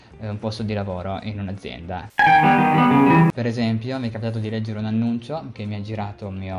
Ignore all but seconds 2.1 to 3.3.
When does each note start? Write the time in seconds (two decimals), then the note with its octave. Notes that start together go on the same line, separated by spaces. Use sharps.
2.19 G#5
2.26 D#3 G5
2.43 G3 B3
2.58 D#3
2.74 G3 B3
2.91 C#3
3.06 E3 G3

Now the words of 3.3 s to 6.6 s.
Per esempio mi è capitato di leggere un annuncio che mi ha girato un mio